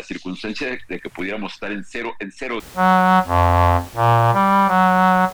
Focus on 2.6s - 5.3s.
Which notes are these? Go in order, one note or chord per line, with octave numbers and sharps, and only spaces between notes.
F#3
F2
A#2
G3
F#3